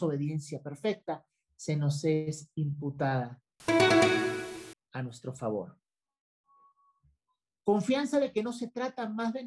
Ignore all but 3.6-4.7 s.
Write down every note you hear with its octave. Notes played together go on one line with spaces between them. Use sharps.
E4
F#4
E4
F#4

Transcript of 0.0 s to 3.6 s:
obediencia perfecta, se nos es imputada